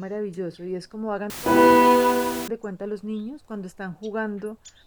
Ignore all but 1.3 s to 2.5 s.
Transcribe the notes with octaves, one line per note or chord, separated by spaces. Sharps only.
B3 E4 G4 B4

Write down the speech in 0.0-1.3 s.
maravilloso y es como hagan